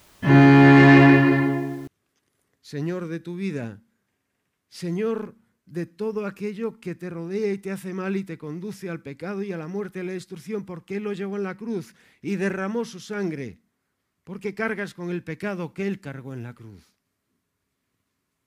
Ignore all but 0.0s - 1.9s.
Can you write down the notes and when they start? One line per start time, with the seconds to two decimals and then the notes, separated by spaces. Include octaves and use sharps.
0.24 C#3 F4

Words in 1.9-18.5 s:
Señor de tu vida, Señor de todo aquello que te rodea y te hace mal y te conduce al pecado y a la muerte y a la destrucción, porque Él lo llevó en la cruz y derramó su sangre, porque cargas con el pecado que Él cargó en la cruz.